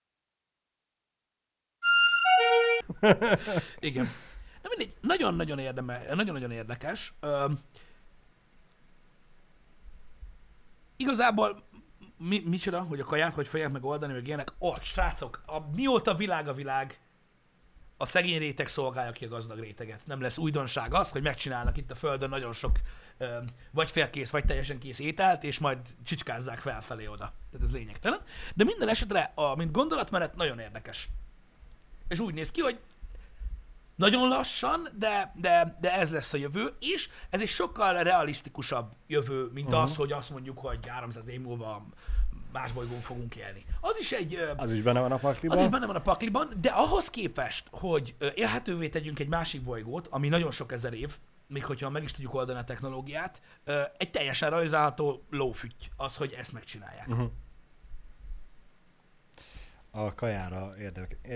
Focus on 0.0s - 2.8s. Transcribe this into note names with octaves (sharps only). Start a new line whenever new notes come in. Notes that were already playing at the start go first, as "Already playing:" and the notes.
F6
F#5
A#4